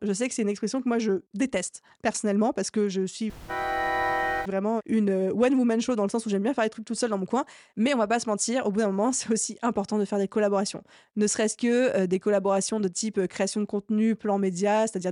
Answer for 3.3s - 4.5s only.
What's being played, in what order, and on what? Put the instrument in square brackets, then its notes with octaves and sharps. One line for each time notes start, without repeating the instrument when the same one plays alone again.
[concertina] E4 F#4 B4 D#5 G5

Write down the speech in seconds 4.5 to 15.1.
vraiment une euh, one woman show dans le sens où j'aime bien faire des trucs tout seul dans mon coin, mais on va pas se mentir, au bout d'un moment c'est aussi important de faire des collaborations. Ne serait-ce que euh, des collaborations de type euh, création de contenu, plan média, c'est-à-dire